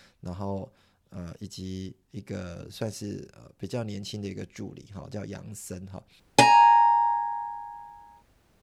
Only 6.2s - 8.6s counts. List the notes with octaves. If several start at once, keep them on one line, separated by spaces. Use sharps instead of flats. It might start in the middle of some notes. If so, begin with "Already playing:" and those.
G#5 A#5